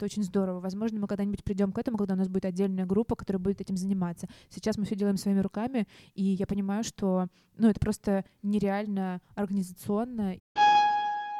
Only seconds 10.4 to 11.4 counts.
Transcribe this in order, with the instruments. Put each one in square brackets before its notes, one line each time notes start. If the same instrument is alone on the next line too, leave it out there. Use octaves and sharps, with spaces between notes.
[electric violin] G#5